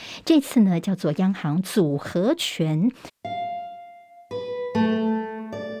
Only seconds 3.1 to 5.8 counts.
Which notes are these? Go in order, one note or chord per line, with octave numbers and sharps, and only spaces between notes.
F5
B4
A3
D5